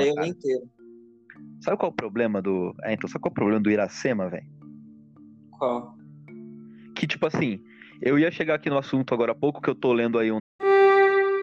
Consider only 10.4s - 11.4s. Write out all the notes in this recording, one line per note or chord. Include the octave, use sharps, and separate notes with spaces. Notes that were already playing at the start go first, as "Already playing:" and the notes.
G4